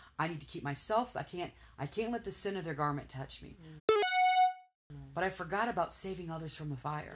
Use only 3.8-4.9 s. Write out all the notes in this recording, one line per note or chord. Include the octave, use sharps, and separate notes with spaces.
A4
G#4
F#5